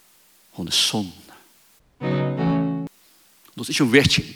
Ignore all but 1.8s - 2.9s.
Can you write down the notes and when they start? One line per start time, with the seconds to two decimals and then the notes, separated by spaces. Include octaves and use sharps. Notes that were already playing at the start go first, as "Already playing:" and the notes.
2.01 C#3 F#3 B3 D#4
2.36 E3 A3 C#4 F#4